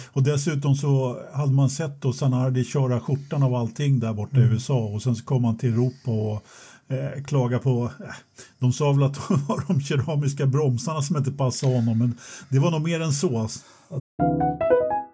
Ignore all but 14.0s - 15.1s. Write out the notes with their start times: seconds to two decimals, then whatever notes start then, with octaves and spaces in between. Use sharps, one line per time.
14.19 D2 C3 E3 F5
14.40 F#5
14.61 E5
14.70 B4
14.80 D#5
14.90 G#5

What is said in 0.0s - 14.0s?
och, dessutom så hade man sett då Sanardi köra skjortan av allting där borta mm. i USA och sen så kom han till Europa och eh, klaga på, eh, de sa väl att det var de keramiska bromsarna som inte passade honom, men det var nog mer än så. Och